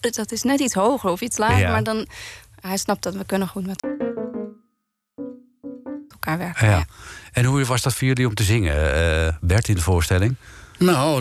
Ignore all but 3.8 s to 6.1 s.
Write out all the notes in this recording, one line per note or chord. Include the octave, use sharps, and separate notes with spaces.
C4 D4
A#3 C4
A3 B3
G#3 A#3
B3 C#4
B3 C#4
C4 D4